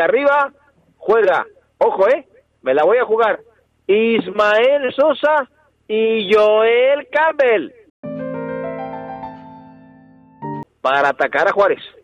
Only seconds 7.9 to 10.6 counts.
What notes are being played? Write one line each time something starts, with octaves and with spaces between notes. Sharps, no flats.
E3 A3 C4 D5
C5
A#4
C5
E5
G5
A5
G5
A5
D3 A3 D4 G4 A#5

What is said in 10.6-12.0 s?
para atacar a Juárez.